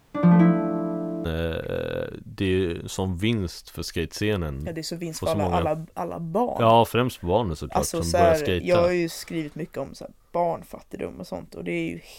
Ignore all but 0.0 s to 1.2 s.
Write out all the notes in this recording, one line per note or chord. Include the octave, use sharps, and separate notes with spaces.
D4
F3
A3
E4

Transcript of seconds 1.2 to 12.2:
eh, Det är ju som vinst för skatescenen Ja, det är så vinst för så alla, många- alla, alla barn. Ja, främst barnen såklart alltså, som så börjar här, skata jag har ju skrivit mycket om så här, barnfattigdom och sånt och det är ju